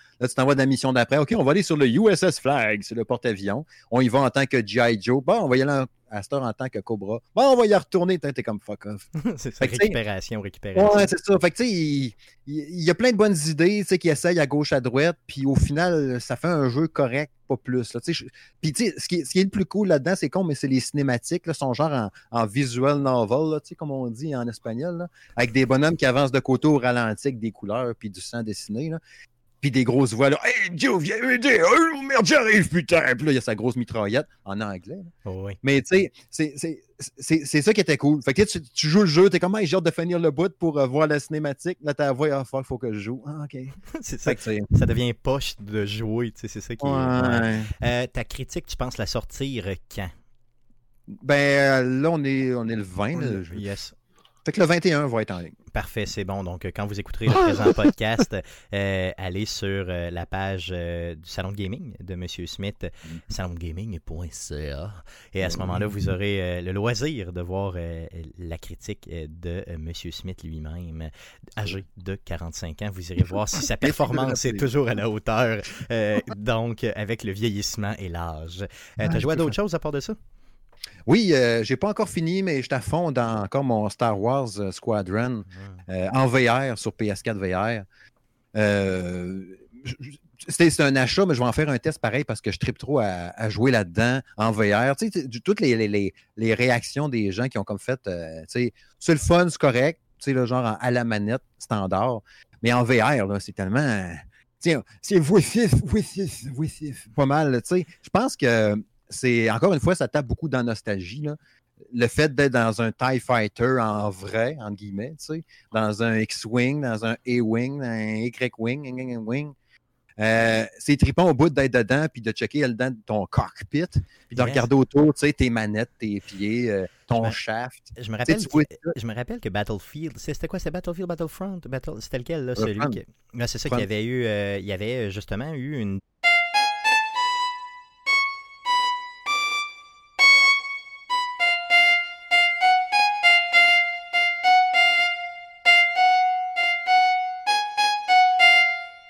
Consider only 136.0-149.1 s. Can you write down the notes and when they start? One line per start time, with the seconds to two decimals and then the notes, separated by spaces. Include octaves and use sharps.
136.24 F5
136.55 G#5
136.85 A5
137.15 B5
138.07 C#6
138.67 B5
139.27 D6
140.19 C#6
141.10 B5
141.40 F5
141.71 F5
142.31 F5
142.61 F#5
142.93 G#5
143.23 F5
143.53 F5
144.14 F5
144.44 F#5
144.74 F5
145.66 F5
145.96 F#5
146.57 F5
146.87 F#5
147.47 G#5
147.78 G#5
148.09 F#5
148.39 F5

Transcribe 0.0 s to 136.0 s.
Là, tu t'envoies de la mission d'après. OK, on va aller sur le USS Flag, c'est le porte-avions. On y va en tant que G.I. Joe. Bon, on va y aller en- à cette heure en tant que Cobra. Bon, on va y retourner. T'es comme fuck off. c'est ça, récupération, récupération. Ouais, c'est ça. Fait que, tu sais, il, y a plein de bonnes idées, tu sais, qui essayent à gauche, à droite, puis au final, ça fait un jeu correct, pas plus, là, je- Puis, tu sais, ce qui, est- ce qui est le plus cool là-dedans, c'est con, mais c'est les cinématiques, là, sont genre en, en visual novel, là, tu sais, comme on dit en espagnol, là, avec des bonhommes qui avancent de côté au ralenti, avec des couleurs, puis du sang dessiné, là. Puis des grosses voix, là. Hey, Joe, viens m'aider! Oh, merde, j'arrive, putain! Puis là, il y a sa grosse mitraillette en anglais. Oh, oui. Mais tu sais, c'est- ça qui était cool. Fait que tu, tu joues le jeu, t'es comme, hey, j'ai hâte de finir le bout pour euh, voir la cinématique. Là, t'as la voix, ah, fuck, faut que je joue. Ah, ok. c'est ça. Que c'est. Ça devient poche de jouer, tu sais, c'est ça qui est. Ouais. Euh, ta critique, tu penses la sortir quand? Ben, euh, là, on est, on est le 20. là, je- Yes. Fait que le 21 va être en ligne. Parfait, c'est bon. Donc, euh, quand vous écouterez le présent podcast, euh, allez sur euh, la page euh, du salon de gaming de Monsieur Smith, salongaming.ca. Et à ce moment-là, vous aurez euh, le loisir de voir la critique de Monsieur Smith lui-même, âgé de 45 ans. Vous irez voir si sa performance est toujours à la hauteur, donc avec le vieillissement et l'âge. T'as joué à d'autres choses à part de ça? Oui, euh, j'ai pas encore fini, mais je à fond dans encore mon Star Wars euh, Squadron euh, en VR sur PS4 VR. Euh, c'est un achat, mais je vais en faire un test pareil parce que je tripe trop à, à jouer là-dedans en VR. Tu sais, tu- toutes les, les, les, les réactions des gens qui ont comme fait, tu sais, c'est le fun, c'est correct, tu sais, le genre en- à la manette standard, mais en VR, là, c'est tellement, tiens, c'est jouissif, jouissif, jouissif, pas mal, tu sais. Je pense que c'est, encore une fois, ça tape beaucoup dans la nostalgie, là. Le fait d'être dans un TIE Fighter en vrai, entre guillemets, tu sais, dans un X-Wing, dans un A-Wing, dans un Y-Wing, wing, euh, c'est trippant au bout d'être dedans, puis de checker dedans de ton cockpit, puis de regarder autour, tu sais, tes manettes, tes pieds, euh, ton Ben, shaft. Je me rappelle, que, je me rappelle que Battlefield, c'est- c'était quoi, c'était Battlefield, Battlefront, Battle, c'était lequel là, celui qui, là, c'est ça qu'il y avait eu, euh, il y avait euh, justement eu une